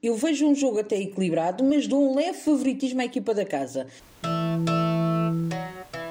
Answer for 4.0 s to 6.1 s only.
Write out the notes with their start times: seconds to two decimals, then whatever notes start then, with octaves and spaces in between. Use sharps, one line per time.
4.24 E3 A3
4.67 A3
5.51 F#3
5.93 E3